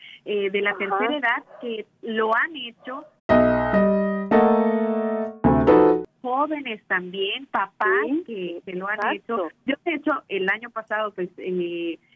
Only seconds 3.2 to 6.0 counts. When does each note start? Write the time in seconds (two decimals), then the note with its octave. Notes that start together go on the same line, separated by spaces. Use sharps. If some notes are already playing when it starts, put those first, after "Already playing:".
3.29 B1 D#5 E5
3.73 G3 D#5
4.31 A3 A#3 A4 D#5 F#5
5.44 D2 C3 A3
5.67 F3 D#4 F#4 A4 B4